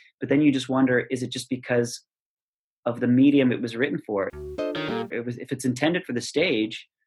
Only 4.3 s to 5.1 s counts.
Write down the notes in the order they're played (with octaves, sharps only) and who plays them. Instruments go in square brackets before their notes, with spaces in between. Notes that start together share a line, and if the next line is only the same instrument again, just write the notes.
[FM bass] D2 [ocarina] F#4
[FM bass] D4 [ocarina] F4 [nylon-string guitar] A4 C5 D#5
[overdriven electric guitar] D#3 [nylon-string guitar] C#5
[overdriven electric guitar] A#2 [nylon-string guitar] G3 A#3 [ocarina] A4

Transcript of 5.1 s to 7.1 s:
It was if it's intended for the stage,